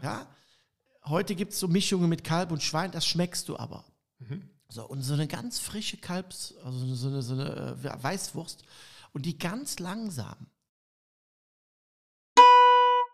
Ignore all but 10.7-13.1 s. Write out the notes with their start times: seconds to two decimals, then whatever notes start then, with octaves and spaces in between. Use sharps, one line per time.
12.37 B4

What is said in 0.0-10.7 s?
Ja? Heute gibt es so Mischungen mit Kalb und Schwein, das schmeckst du aber. Mhm. So, und so eine ganz frische Kalbs, also so eine, so eine äh, Weißwurst und die ganz langsam